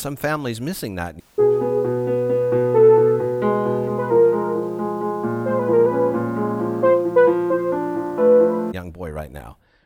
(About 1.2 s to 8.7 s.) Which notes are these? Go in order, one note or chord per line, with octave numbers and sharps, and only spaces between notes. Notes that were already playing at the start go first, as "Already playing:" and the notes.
B2 G#4
B3
B2
B3
B3
B2
B3 A4
B2
B2
G#3
B2
G#3
B4
F3 A#4
G#3
F3
G#3
G#3
A#2
G#3 C5
B4
F3 A#4
B4
C#4
A#2
G#3
F3
F3 C5
F3
B4
F3
F3 C5
D4
F3
A3 B4
F3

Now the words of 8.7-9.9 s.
young boy right now.